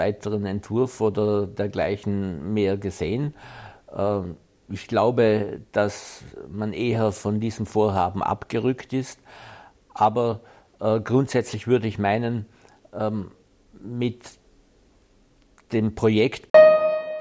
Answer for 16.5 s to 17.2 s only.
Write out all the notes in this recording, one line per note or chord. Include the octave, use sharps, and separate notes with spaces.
D#5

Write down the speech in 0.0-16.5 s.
weiteren Entwurf oder dergleichen mehr gesehen. Ich glaube, dass man eher von diesem Vorhaben abgerückt ist. Aber grundsätzlich würde ich meinen, ähm, mit dem Projekt